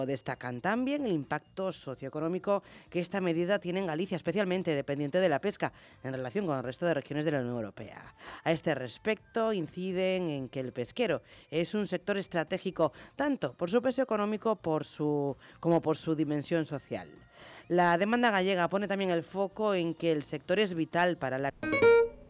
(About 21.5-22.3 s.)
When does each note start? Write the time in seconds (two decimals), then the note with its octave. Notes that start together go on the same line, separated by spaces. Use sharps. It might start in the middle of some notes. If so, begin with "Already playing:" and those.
21.63 D#4
21.72 C#5
21.82 A#4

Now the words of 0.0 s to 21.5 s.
Destacan también el impacto socioeconómico que esta medida tiene en Galicia, especialmente dependiente de la pesca, en relación con el resto de regiones de la Unión Europea. A este respecto, inciden en que el pesquero es un sector estratégico tanto por su peso económico por su, como por su dimensión social. La demanda gallega pone también el foco en que el sector es vital para la